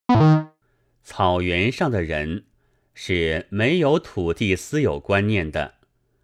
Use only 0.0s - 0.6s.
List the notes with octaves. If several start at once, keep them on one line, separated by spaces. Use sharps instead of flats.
B3
A2
D#3